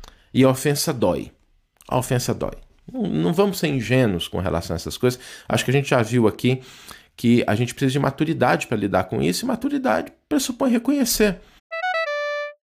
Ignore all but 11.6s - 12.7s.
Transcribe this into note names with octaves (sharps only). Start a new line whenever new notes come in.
E5
F#5
E5
D5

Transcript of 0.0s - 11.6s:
E a ofensa dói. A ofensa dói. Não, não vamos ser ingênuos com relação a essas coisas. Acho que a gente já viu aqui que a gente precisa de maturidade para lidar com isso, e maturidade pressupõe reconhecer